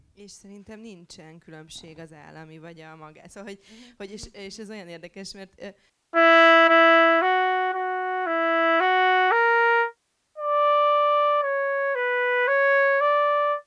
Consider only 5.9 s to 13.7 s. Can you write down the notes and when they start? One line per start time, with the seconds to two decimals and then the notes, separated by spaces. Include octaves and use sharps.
6.16 E4
6.69 E4
7.22 F#4
7.74 F#4
8.26 E4
8.80 F#4
9.32 A#4
10.38 D5
11.42 C#5
11.95 B4
12.48 C#5
13.01 D5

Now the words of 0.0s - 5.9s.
És szerintem nincsen különbség az állami vagy a magá. Szóval, hogy, hogy és, és ez olyan érdekes, mert